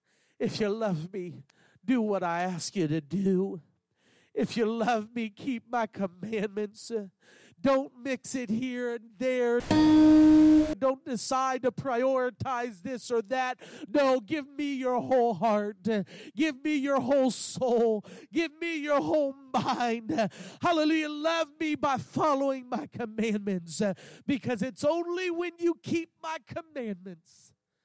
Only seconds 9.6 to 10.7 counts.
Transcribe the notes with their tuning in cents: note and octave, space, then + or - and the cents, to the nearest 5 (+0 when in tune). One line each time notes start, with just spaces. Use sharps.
D#4 -15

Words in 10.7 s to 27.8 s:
Don't decide to prioritize this or that. No, give me your whole heart. Give me your whole soul. Give me your whole mind. Hallelujah. Love me by following my commandments because it's only when you keep my commandments